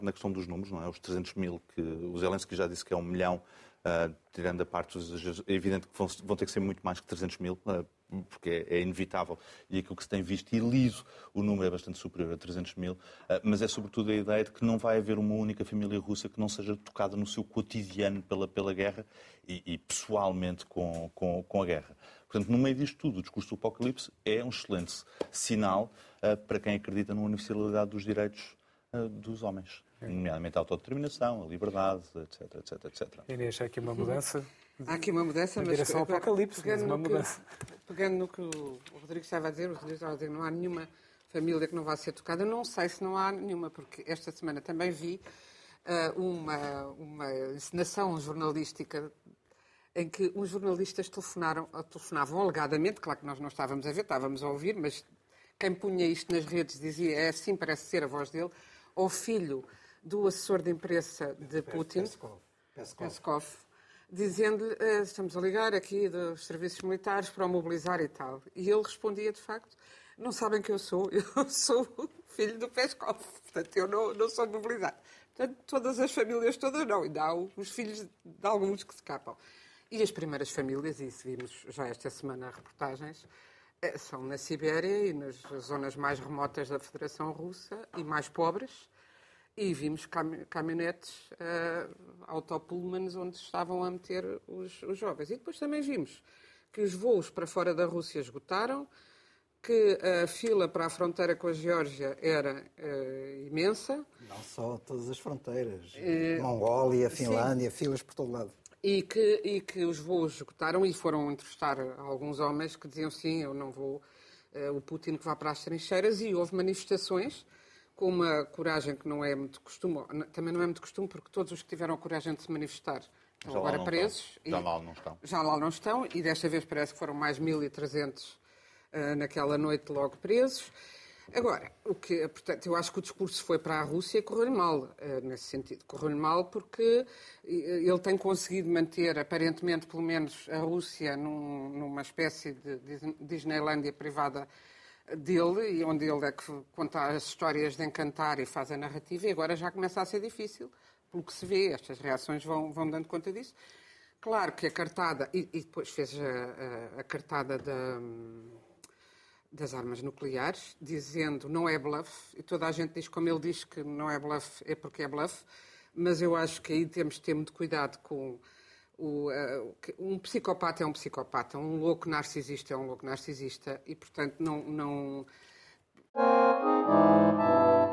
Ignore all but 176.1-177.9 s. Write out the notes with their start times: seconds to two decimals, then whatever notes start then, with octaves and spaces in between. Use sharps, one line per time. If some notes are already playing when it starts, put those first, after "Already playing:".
176.17 A#3 C4 A#4 C5 C#5 G#5
176.62 C4 D#4 G#4
176.86 G#2 E3 G#3 D#4 E4 D5
177.39 G2 B2 E4 E5 A5